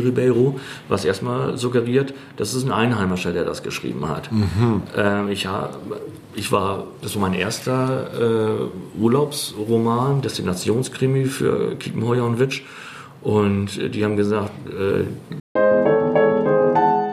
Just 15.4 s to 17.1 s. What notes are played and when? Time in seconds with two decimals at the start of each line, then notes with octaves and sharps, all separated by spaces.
15.55 G#3 C5 D#5
15.71 E2
15.85 D#3 A4 C#5
16.00 E2
16.15 G#3 A4 C#5
16.30 E2
16.45 D#3 G#4 C5
16.61 E2
16.75 G#3 F#5 A5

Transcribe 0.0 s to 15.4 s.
Ribeiro, was erstmal suggeriert, dass es ein Einheimischer, der das geschrieben hat. Mhm. Äh, ich, ich war, das war mein erster äh, Urlaubsroman, Destinationskrimi für Kiepenheuer und Witsch. Und die haben gesagt, äh,